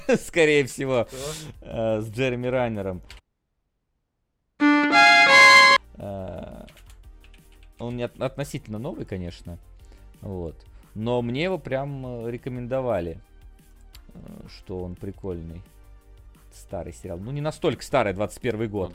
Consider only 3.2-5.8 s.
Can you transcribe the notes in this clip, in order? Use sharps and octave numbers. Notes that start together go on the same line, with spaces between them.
D4
F5 G#5
C#5 C6